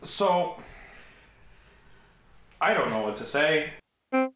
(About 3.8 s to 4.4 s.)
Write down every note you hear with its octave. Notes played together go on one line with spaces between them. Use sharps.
C4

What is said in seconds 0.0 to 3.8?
so I don't know what to say.